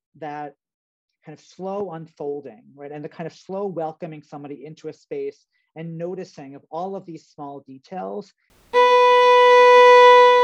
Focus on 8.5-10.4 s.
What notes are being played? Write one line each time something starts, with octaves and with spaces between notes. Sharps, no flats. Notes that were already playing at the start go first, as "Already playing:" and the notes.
B4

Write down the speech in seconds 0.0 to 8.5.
that kind of slow unfolding, right, and the kind of slow welcoming somebody into a space and noticing of all of these small details